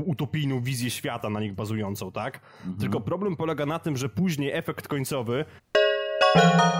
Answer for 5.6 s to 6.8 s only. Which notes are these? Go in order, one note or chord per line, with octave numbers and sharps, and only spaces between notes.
G#4 C#5 D#5
C#5 D#5 F#5 C#6
E3 F3 C5 F5 F#6
F5 A#5 D#6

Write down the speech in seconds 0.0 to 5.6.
utopijną wizję świata na nich bazującą, tak? Tylko problem polega na tym, że później efekt końcowy